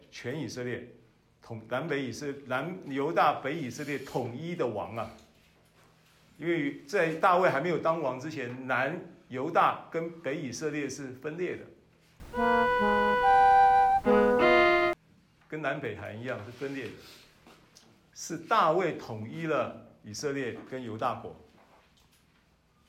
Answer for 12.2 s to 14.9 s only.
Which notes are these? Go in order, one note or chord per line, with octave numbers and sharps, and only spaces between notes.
A#3 B4
G#3
G5
G#3 B3
F4 D#5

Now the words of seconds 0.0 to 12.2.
全以色列统南北以色南犹大北以色列统一的王啊！因为在大卫还没有当王之前，南犹大跟北以色列是分裂的，